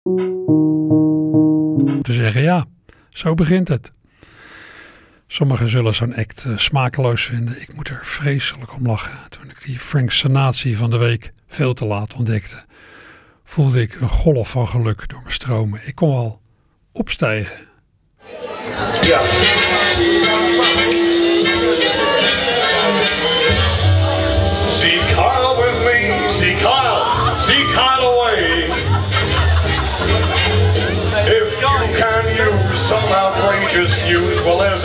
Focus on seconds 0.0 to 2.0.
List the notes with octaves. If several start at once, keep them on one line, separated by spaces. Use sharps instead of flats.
F#3
D#3
D#3
D#3
C#3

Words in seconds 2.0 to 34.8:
te zeggen: ja, zo begint het. Sommigen zullen zo'n act uh, smakeloos vinden. Ik moet er vreselijk om lachen. Toen ik die Frank Sanatie van de week veel te laat ontdekte, voelde ik een golf van geluk door me stromen. Ik kon wel opstijgen. Ja. See Kyle with me, see Kyle, see Kyle away. If you can use some outrageous news, well there's